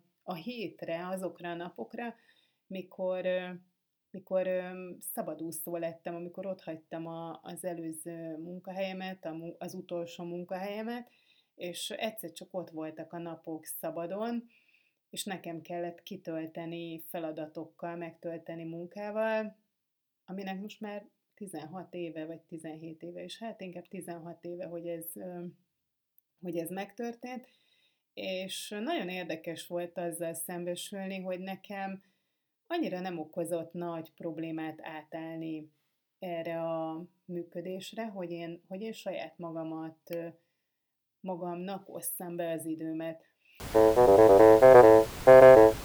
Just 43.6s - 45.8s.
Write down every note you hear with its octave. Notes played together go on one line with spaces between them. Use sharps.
A2
B2
G2
A2
G2
A2
C3
B2
A2
C3
C3
A2